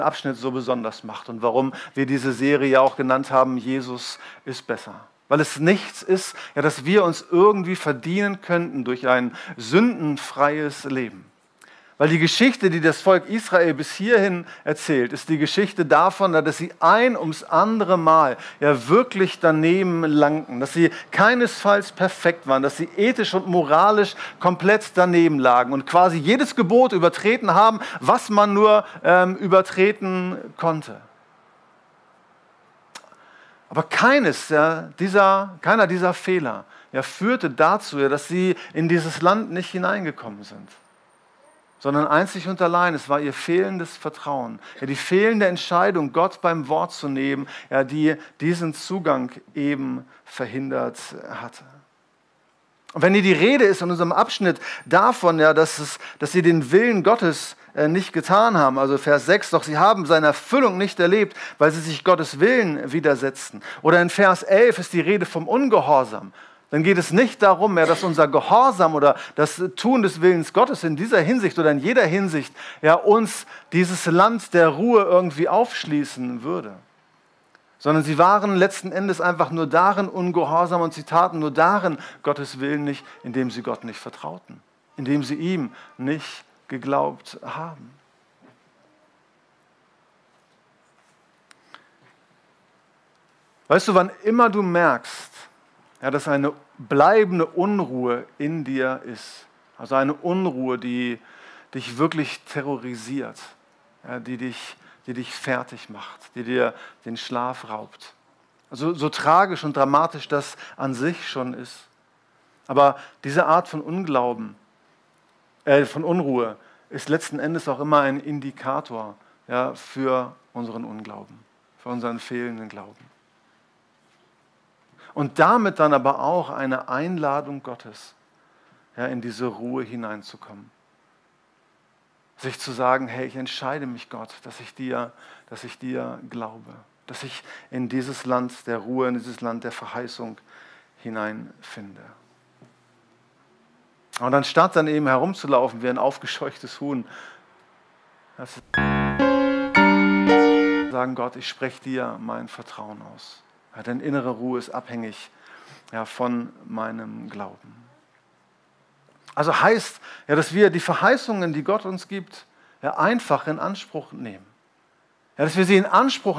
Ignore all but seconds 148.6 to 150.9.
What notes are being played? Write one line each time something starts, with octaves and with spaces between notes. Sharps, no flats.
C#2 G#6
C#4 C5
G3 D4 A#5 F6 A6 C#7
D4 A#4 F#5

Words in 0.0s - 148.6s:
Abschnitt so besonders macht und warum wir diese Serie ja auch genannt haben, Jesus ist besser. Weil es nichts ist, ja, dass wir uns irgendwie verdienen könnten durch ein sündenfreies Leben. Weil die Geschichte, die das Volk Israel bis hierhin erzählt, ist die Geschichte davon, dass sie ein ums andere Mal ja wirklich daneben langten, dass sie keinesfalls perfekt waren, dass sie ethisch und moralisch komplett daneben lagen und quasi jedes Gebot übertreten haben, was man nur ähm, übertreten konnte. Aber keines ja, dieser, keiner dieser Fehler ja, führte dazu, dass sie in dieses Land nicht hineingekommen sind sondern einzig und allein, es war ihr fehlendes Vertrauen, ja, die fehlende Entscheidung, Gott beim Wort zu nehmen, ja, die diesen Zugang eben verhindert hatte. Und wenn hier die Rede ist in unserem Abschnitt davon, ja, dass, es, dass sie den Willen Gottes äh, nicht getan haben, also Vers 6, doch sie haben seine Erfüllung nicht erlebt, weil sie sich Gottes Willen widersetzten. Oder in Vers 11 ist die Rede vom Ungehorsam dann geht es nicht darum mehr, dass unser Gehorsam oder das Tun des Willens Gottes in dieser Hinsicht oder in jeder Hinsicht ja, uns dieses Land der Ruhe irgendwie aufschließen würde. Sondern sie waren letzten Endes einfach nur darin ungehorsam und sie taten nur darin Gottes Willen nicht, indem sie Gott nicht vertrauten, indem sie ihm nicht geglaubt haben. Weißt du, wann immer du merkst, ja, dass eine bleibende Unruhe in dir ist. Also eine Unruhe, die dich wirklich terrorisiert, ja, die, dich, die dich fertig macht, die dir den Schlaf raubt. Also so tragisch und dramatisch das an sich schon ist. Aber diese Art von Unglauben, äh, von Unruhe, ist letzten Endes auch immer ein Indikator ja, für unseren Unglauben, für unseren fehlenden Glauben und damit dann aber auch eine Einladung Gottes, ja, in diese Ruhe hineinzukommen. Sich zu sagen, hey, ich entscheide mich, Gott, dass ich dir, dass ich dir glaube, dass ich in dieses Land der Ruhe, in dieses Land der Verheißung hineinfinde. Und anstatt dann eben herumzulaufen wie ein aufgescheuchtes Huhn, zu